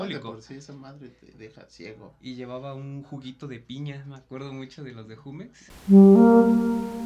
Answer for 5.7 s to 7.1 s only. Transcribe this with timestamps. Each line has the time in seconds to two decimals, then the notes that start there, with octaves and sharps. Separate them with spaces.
5.88 G3
6.15 A#3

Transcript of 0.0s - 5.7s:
de alcohólico. por sí esa madre te deja ciego. Y llevaba un juguito de piña, me acuerdo mucho de los de Jumex.